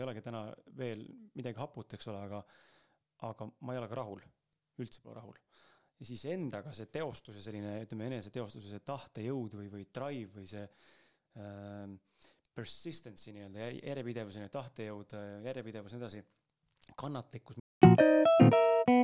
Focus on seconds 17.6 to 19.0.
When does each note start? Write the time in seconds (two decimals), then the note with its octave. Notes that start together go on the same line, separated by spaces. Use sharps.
17.83 A#2 F3 F#4
17.98 D#4 C5 D5 D#5
18.25 E5
18.40 A#2 D#3 A3 B3 C4 F4
18.52 A#4 E5
18.88 B3